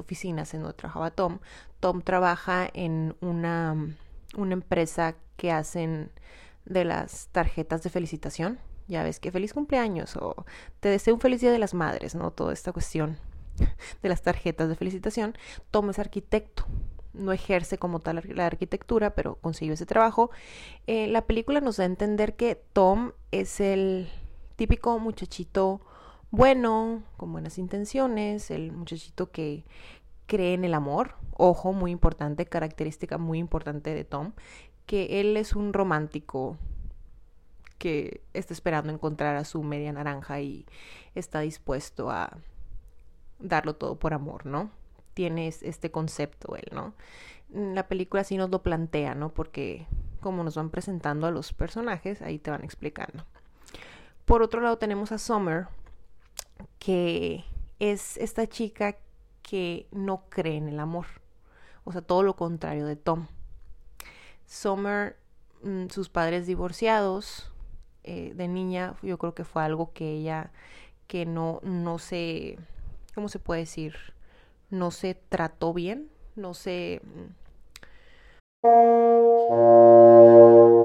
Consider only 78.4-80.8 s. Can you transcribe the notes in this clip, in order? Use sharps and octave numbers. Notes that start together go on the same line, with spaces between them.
A#3
A#2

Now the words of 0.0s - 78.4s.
oficinas en donde trabajaba Tom. Tom trabaja en una, una empresa que hacen de las tarjetas de felicitación. Ya ves que feliz cumpleaños o te deseo un feliz día de las madres, ¿no? Toda esta cuestión de las tarjetas de felicitación. Tom es arquitecto, no ejerce como tal la arquitectura, pero consiguió ese trabajo. Eh, la película nos da a entender que Tom es el típico muchachito bueno, con buenas intenciones, el muchachito que cree en el amor. Ojo, muy importante, característica muy importante de Tom, que él es un romántico que está esperando encontrar a su media naranja y está dispuesto a darlo todo por amor, ¿no? Tienes este concepto él, ¿no? La película sí nos lo plantea, ¿no? Porque como nos van presentando a los personajes, ahí te van explicando. Por otro lado tenemos a Summer, que es esta chica que no cree en el amor. O sea, todo lo contrario de Tom. Summer, mm, sus padres divorciados, eh, de niña, yo creo que fue algo que ella, que no, no se, ¿cómo se puede decir? No se trató bien, no se...